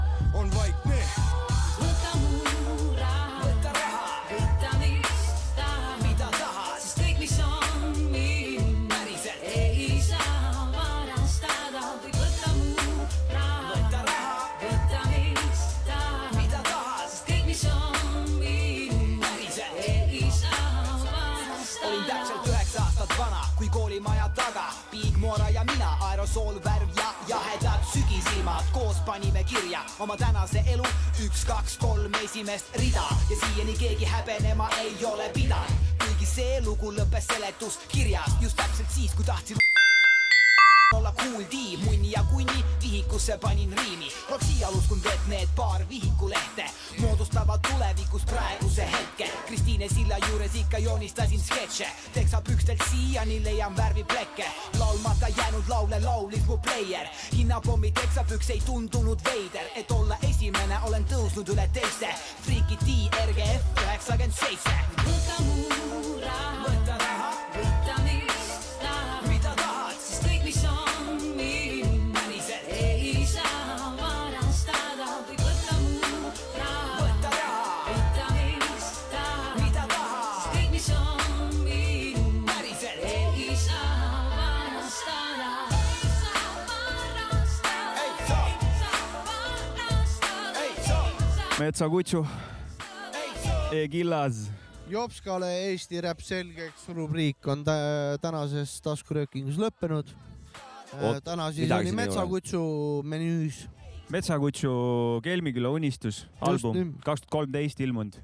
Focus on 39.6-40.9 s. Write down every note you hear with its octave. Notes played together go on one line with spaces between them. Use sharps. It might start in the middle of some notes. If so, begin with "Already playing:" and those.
Already playing: C7
G6
G6
B6
D6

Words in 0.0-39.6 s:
on vaikne mina, aerosoolvärv ja jahedad sügisilmad. Koos panime kirja oma tänase elu. Üks, kaks, kolm esimest rida. Ja siiani keegi häbenema ei ole pidanud. Kuigi see lugu lõppes seletuskirjas just täpselt siis, kui tahtsin